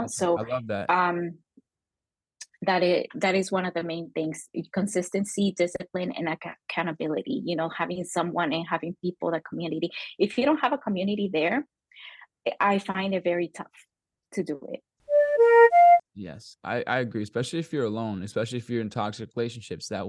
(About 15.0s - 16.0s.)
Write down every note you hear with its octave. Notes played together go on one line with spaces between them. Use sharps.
D5
A#4
F5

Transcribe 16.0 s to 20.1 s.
Yes, I, I agree, especially if you're alone, especially if you're in toxic relationships that